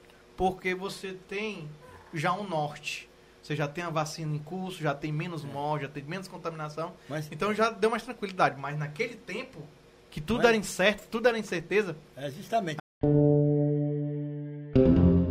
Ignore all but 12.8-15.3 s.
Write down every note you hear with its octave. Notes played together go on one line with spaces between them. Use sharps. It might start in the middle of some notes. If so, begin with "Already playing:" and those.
D3
C3
E2
F2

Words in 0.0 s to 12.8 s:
porque você tem já um norte. Você já tem a vacina em curso, já tem menos morte, já tem menos contaminação. Mas Então já deu mais tranquilidade. Mas naquele tempo, que tudo Mas- era incerto, tudo era incerteza, é justamente.